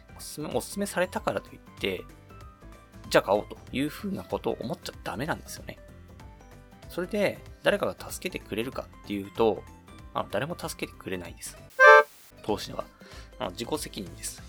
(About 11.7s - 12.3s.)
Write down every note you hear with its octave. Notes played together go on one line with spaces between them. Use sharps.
A4 C5 D5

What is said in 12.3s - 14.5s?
投資は。あの自己責任です。